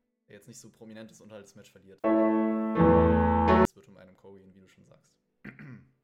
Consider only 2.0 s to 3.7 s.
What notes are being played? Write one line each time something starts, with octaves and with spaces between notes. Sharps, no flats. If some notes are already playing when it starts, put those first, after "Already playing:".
A3 E4 C#5 E5
E2 E3 A3
F#3 A3